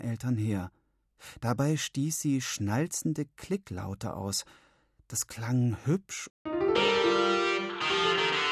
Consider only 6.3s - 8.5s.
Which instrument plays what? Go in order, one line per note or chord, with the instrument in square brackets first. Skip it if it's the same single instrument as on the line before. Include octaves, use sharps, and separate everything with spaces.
[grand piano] D#4
F4
G4
A4
[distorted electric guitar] G3 [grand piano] A#4
[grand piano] A4
G4
F4
[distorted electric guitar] D#3
[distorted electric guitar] F3 [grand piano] G4
[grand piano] A4
[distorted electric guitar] D#3
D3